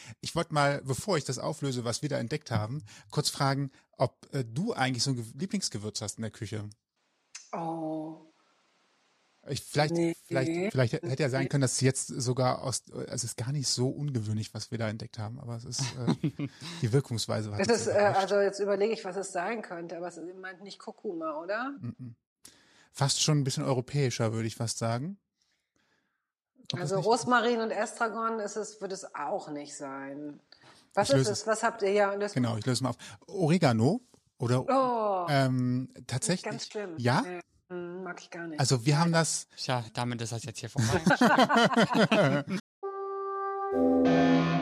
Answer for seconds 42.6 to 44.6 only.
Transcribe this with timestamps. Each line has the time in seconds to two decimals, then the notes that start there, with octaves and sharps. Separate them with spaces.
42.83 G4
43.73 E2 C4
44.06 E3 F5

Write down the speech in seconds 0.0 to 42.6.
Ich wollte mal, bevor ich das auflöse, was wir da entdeckt haben, kurz fragen, ob äh, du eigentlich so ein Lieblingsgewürz hast in der Küche. Oh, ich, vielleicht, nee. vielleicht, vielleicht hätte ja sein können, dass jetzt sogar aus, also es ist gar nicht so ungewöhnlich, was wir da entdeckt haben, aber es ist äh, die Wirkungsweise. Hat es ist, äh, also jetzt überlege ich, was es sein könnte, aber es meint nicht Kurkuma, oder? Fast schon ein bisschen europäischer, würde ich fast sagen. Ob also Rosmarin und Estragon ist es, wird es auch nicht sein. Was ist es? Was habt ihr ja? Genau, ich löse mal auf. Oregano oder oh, ähm, tatsächlich. Ganz schlimm. Ja. Nee. Hm, mag ich gar nicht. Also wir haben das. Tja, damit ist das jetzt hier vorbei.